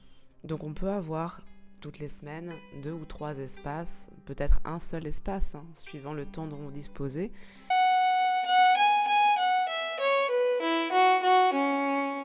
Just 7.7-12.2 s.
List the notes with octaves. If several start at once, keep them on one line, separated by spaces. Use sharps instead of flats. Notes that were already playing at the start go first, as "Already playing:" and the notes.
Already playing: F#5
F#5
G#5
G#5
F#5
E5
C#5
B4
E4
F#4
F#4
C#4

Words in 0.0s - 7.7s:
Donc on peut avoir toutes les semaines deux ou trois espaces, peut-être un seul espace, hein, suivant le temps dont vous disposez,